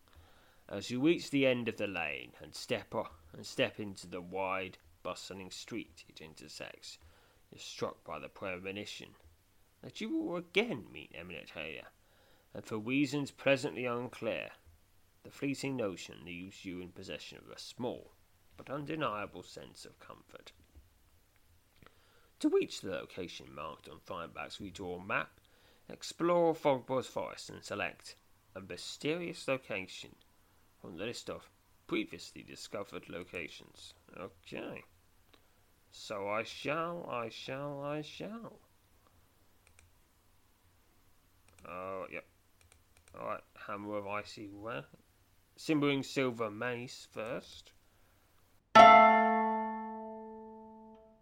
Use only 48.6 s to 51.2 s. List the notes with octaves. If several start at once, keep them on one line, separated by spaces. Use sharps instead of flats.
A3 F5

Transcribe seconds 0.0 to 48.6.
As you reach the end of the lane and step up and step into the wide, bustling street it intersects, you're struck by the premonition that you will again meet Emily Taylor, and for reasons presently unclear, the fleeting notion leaves you in possession of a small but undeniable sense of comfort. To reach the location marked on Thrineback's redrawn map, explore Fogbore's Forest and select a mysterious location from the list of previously discovered locations. Okay. So I shall, I shall, I shall. Oh, yep. Alright, Hammer of Icy Where? Simmering Silver Mace first.